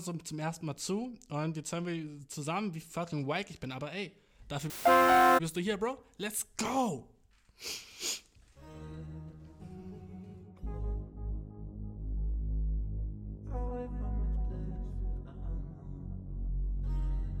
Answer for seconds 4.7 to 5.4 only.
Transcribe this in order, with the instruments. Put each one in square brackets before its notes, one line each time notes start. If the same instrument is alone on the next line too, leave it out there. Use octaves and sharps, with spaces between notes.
[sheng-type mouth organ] C4 F4 C5 [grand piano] F5
[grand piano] F#5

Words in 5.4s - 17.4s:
bist du hier, Bro. Let's go!